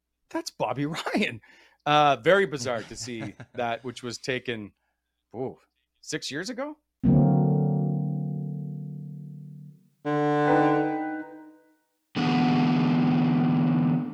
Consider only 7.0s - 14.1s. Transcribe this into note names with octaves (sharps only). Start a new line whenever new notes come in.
D3 F#3 A#3 C4
D3
D#4 B4 G5
D3 E3 G#3 B3